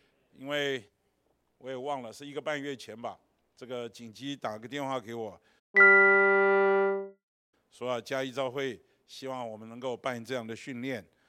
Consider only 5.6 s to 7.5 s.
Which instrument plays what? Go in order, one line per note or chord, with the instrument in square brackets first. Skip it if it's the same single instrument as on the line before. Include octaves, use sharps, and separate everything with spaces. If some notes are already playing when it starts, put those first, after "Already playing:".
[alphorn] G3 [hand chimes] F6 B6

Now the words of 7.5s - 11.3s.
说啊，加一召会希望我们能够办这样的训练，